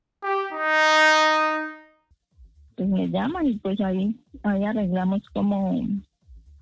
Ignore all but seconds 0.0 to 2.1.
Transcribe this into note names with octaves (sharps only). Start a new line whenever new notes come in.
G4
D#4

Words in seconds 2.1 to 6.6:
pues me llaman y pues ahí ahí arreglamos como